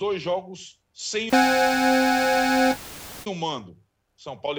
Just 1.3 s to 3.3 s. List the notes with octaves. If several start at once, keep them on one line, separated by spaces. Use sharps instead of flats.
C4 F#5 G#5